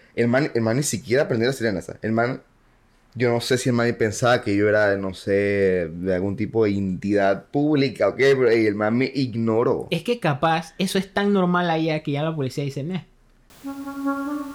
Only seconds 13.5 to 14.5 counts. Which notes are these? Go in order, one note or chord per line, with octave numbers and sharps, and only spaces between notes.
C#4
C#4
C#4
D4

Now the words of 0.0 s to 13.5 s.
el man, el man ni siquiera prendió la sirena. El man, yo no sé si el man pensaba que yo era, no sé, de algún tipo de entidad pública o qué, pero el man me ignoró. Es que capaz eso es tan normal allá que ya la policía dice, "Meh".